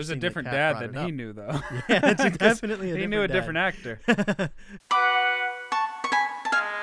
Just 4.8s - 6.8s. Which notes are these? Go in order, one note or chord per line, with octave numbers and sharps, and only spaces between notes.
F#4 B4 F#5 B5 D6
A5 C#6
C#6
G#5 B5
A5
G#3 F5 G#5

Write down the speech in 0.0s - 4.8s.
It was a different dad than he up. knew, though. Yeah, it's definitely a he knew a dad. different actor.